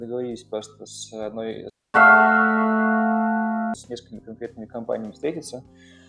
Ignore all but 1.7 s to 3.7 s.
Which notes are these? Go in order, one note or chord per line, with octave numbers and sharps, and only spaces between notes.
A3 F#4 E5 F5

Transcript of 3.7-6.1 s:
с несколькими конкретными компаниями встретиться.